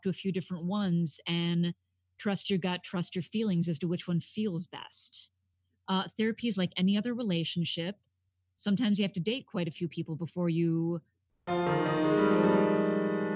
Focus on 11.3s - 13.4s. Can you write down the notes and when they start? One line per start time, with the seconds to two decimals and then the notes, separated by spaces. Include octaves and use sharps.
11.47 F3 F4
11.66 D#3 D#4
11.85 D#3 D#4
12.04 G#3
12.18 G3
12.31 F3
12.44 G3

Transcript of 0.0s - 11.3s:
to a few different ones and trust your gut, trust your feelings as to which one feels best. Uh, therapy is like any other relationship. Sometimes you have to date quite a few people before you